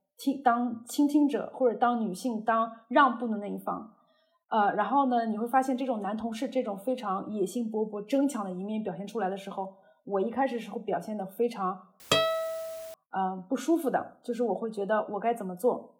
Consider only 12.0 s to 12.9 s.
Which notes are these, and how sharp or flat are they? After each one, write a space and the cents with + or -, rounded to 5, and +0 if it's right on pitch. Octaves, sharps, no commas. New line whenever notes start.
E5 -25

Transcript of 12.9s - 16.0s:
呃，不舒服的，就是我会觉得我该怎么做，